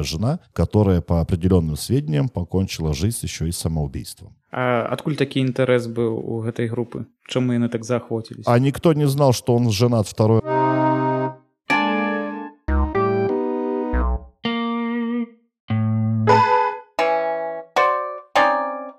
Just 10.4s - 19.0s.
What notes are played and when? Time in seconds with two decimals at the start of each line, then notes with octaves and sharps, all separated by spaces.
10.41 C3 D#4
11.70 G#3 A#3 D4 A4 D5 G#5 A5 C6
12.68 C#2 D#4
12.95 A2 G3 G4 G5
13.29 B3 D#4
13.93 B1
14.45 A#3
15.70 A2
16.27 G#4 B4 A5
16.99 E3 C#4
17.76 F#4 C5 D5
18.35 C4 C#4 D#4 D5